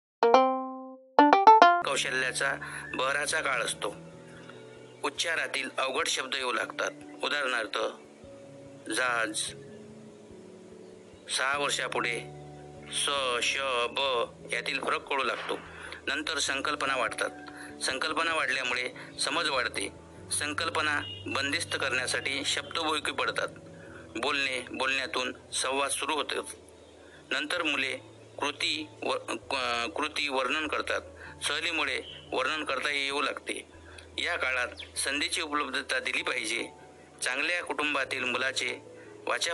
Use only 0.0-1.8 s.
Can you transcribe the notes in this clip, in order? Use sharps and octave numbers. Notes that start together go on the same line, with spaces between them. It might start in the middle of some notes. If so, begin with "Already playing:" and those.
A#3
C4
D4
G4
A4
F4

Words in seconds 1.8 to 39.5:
कौशल्याचा बहराचा काळ असतो. उच्चारातील अवघड शब्द येऊ लागतात. उदाहरणार्थ जाज. सहा वर्षापुढे स श ब यातील फरक कळू लागतो. नंतर संकल्पना वाढतात. संकल्पना वाढल्यामुळे समज वाढते. संकल्पना बंदिस्त करण्यासाठी शब्दभूकी पडतात. बोलणे बोलण्यातून संवाद सुरू होतो. नंतर मुले कृती व कृती वर्णन करतात. सहलीमुळे वर्णन करता येऊ लागते. या काळात संधीची उपलब्धता दिली पाहिजे. चांगल्या कुटुंबातील मुलाचे वाचा